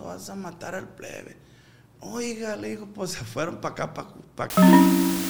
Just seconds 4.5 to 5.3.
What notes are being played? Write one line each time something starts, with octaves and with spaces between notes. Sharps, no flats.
F#3
C4
E4
C#4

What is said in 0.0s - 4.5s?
vas a matar al plebe. Oiga, le digo, pues se fueron para acá, para